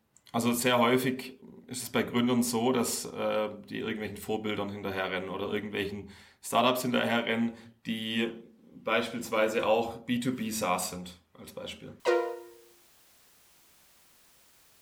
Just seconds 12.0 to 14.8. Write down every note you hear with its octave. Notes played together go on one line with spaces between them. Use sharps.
F4 A#4 B4 D#5 A#5